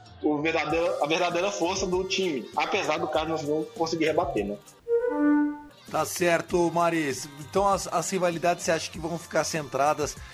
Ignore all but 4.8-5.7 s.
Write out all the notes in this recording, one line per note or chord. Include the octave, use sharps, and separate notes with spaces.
A#4
B4
D4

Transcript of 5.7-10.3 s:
Tá certo, Maris. Então as, as rivalidades você acha que vão ficar centradas